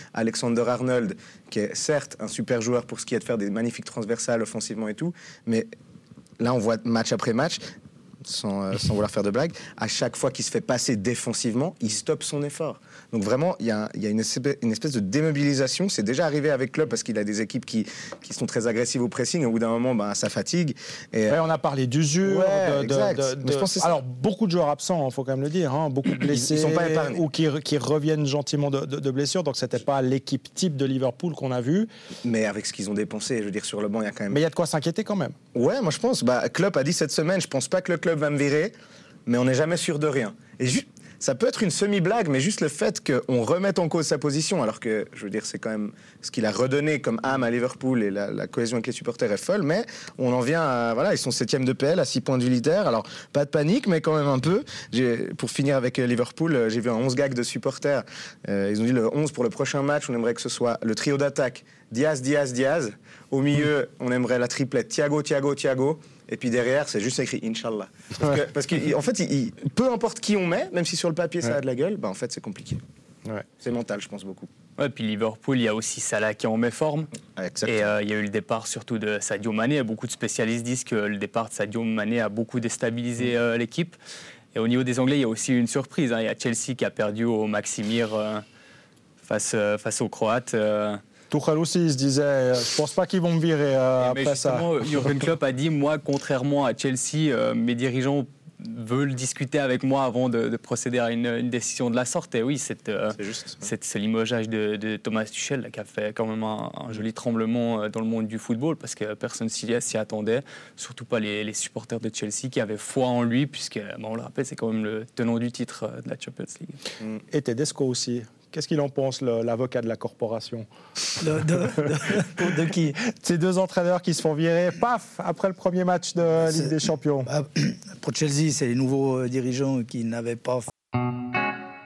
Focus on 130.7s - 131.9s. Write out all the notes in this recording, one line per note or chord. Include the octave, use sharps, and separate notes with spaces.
B2
G#3 C#4 F#4